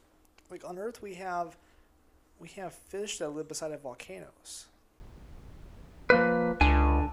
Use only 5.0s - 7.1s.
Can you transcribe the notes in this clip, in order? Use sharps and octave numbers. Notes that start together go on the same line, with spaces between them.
F3 A#3 B4
C#2 D3 D4 G#5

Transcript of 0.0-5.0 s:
Like on Earth, we have we have fish that live beside of volcanoes.